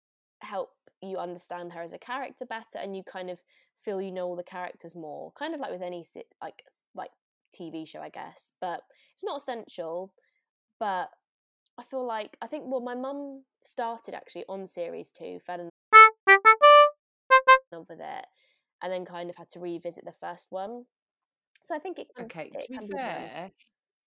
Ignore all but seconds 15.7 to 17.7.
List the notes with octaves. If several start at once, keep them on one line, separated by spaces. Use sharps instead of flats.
A4
G4
A4
D5
C5
C5